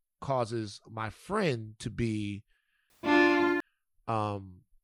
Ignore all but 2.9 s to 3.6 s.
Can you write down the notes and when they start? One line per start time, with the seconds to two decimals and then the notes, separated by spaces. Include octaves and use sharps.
3.05 D4 F4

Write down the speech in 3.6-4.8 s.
um